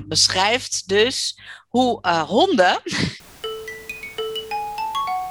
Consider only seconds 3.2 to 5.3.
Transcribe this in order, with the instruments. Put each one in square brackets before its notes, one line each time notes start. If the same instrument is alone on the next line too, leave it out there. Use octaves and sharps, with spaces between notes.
[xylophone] A4
B6
D#7
C#7
A4
F#7
G#5
A5
C#6
F#5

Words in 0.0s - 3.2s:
beschrijft dus hoe honden,